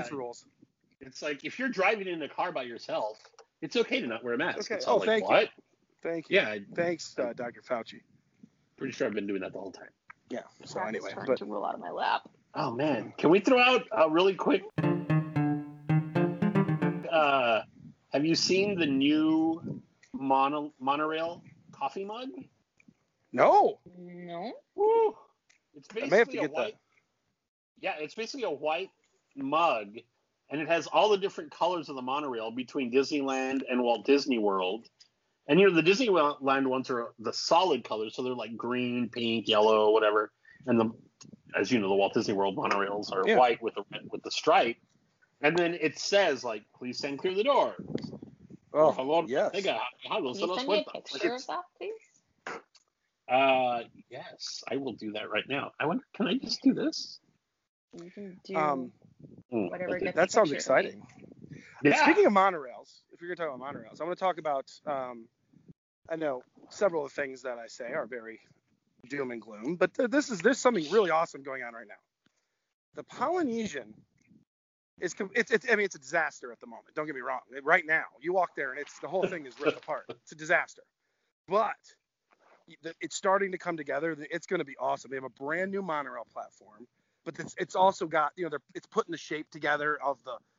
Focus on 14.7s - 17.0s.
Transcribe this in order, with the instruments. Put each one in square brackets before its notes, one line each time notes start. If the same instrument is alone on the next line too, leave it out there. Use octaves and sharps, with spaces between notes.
[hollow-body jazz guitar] D#3
D3 F3
D#3
D3
D#3
D3 F3
F3 G#3
D#3 G3
D#3
D3 F3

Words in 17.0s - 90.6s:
Uh, have you seen the new mono monorail coffee mug? no, No. Woo! It's I basically may have to a get white. that. Yeah, it's basically a white mug, and it has all the different colors of the monorail between Disneyland and Walt Disney World. And you know the Disneyland ones are the solid colors, so they're like green, pink, yellow, whatever. And the, as you know, the Walt Disney World monorails are Yeah. white with the with the stripe. And then it says like, "Please stand clear of the door." Oh, Hello, yes. Venga, hello, Can you send me a suelta. Like picture of that, please? Uh, yes, I will do that right now. I wonder, can I just do this? You can do Um, Hmm, whatever gets that sounds picture of me. exciting. Yeah. Speaking of monorails, if you're going to talk about monorails, I want to talk about. Um, I know several of the things that I say are very doom and gloom, but th- this is there's something really awesome going on right now. The Polynesian is it's, it's I mean it's a disaster at the moment. Don't get me wrong. Right now, you walk there and it's the whole thing is ripped apart. It's a disaster. But it's starting to come together. It's going to be awesome. They have a brand new monorail platform, but it's it's also got you know they're it's putting the shape together of the